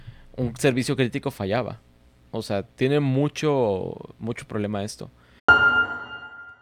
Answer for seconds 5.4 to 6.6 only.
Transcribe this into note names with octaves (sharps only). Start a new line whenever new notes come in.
F6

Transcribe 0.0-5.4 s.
un servicio crítico fallaba. O sea, tiene mucho, mucho problema esto.